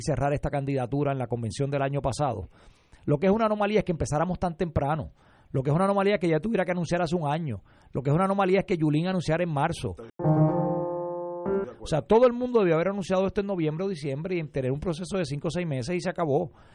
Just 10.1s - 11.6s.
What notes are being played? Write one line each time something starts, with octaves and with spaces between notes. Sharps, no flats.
F3
D#3
D#3
F3
G3